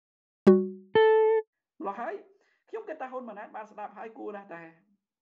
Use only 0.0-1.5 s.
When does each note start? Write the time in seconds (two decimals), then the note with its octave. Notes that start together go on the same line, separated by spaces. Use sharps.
0.47 G3 F#4
0.95 A4